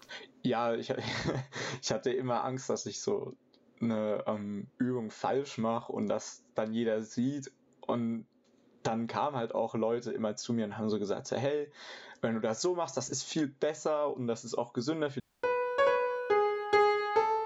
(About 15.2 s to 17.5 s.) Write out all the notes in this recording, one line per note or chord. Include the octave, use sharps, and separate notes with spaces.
B4
C#5
B4
G#4
G#4
A4